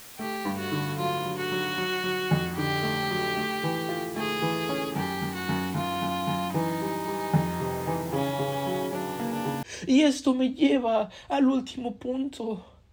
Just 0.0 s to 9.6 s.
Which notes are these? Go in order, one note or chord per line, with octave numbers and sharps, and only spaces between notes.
A3 G4
G2
F#4
D3
F#3 F4
F#3
F#4
F#3
F#3
F#3
F2
D3 G4
A3
F#3
A3
E3
F4
A3 G#4
E3
C#4
F#2 G4
F#2
F#4
F#2
F#2 F4
F#2
F#2
E3 D#4
G3
G3
F2
C3
E3
C#3 C#4
C#3
F#3
F#3 D4
A#3
D4
C#3